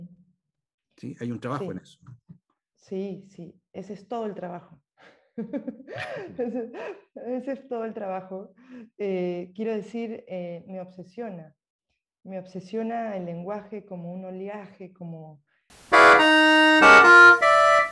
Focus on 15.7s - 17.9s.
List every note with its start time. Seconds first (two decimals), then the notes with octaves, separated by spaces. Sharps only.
15.93 E4 F#4 G#4 B4 D5 F5
16.19 D#4 A#5
16.82 G#3 C#4 G4 A#4 F#5 A5
17.04 F4 A#4
17.42 D5 E5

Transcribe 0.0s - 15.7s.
¿Sí? Hay un trabajo en eso. Sí, sí, ese es todo el trabajo. ese, es todo el trabajo. Eh, quiero decir, eh, me obsesiona. Me obsesiona el lenguaje como un oleaje, como,